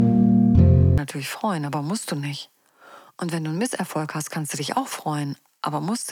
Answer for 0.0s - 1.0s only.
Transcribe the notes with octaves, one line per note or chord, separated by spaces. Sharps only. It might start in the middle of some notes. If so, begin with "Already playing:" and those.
Already playing: A#2 G3 A#3
F2 C3 F3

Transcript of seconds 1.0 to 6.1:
natürlich freuen, aber musst du nicht. Und wenn du einen Misserfolg hast, kannst du dich auch freuen, aber musst